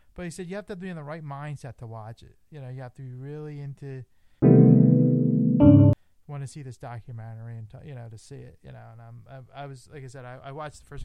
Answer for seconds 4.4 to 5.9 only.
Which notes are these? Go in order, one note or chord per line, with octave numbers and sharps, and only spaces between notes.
C3 D#3 E3 G3 A3 B3
E2 G#2 C#3 D4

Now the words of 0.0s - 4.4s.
But he said you have to be in the right mindset to watch it. You know, you have to be really into